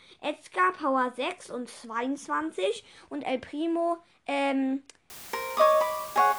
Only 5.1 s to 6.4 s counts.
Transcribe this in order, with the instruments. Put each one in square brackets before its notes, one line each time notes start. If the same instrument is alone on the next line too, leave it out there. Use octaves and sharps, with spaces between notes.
[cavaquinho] A#4 C5
C#5 D#5 D6 D#6
B5 D6
G#4 C#5 F#5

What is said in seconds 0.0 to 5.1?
Edgar Power 6 und 22 und El Primo, ähm,